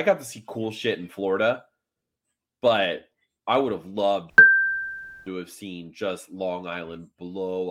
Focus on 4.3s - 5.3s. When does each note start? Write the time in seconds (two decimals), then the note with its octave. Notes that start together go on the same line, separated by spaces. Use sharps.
4.38 G6